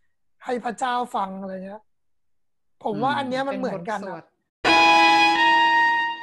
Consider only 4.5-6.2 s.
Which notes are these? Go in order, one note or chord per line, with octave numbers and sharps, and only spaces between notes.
E4 G#5
A#5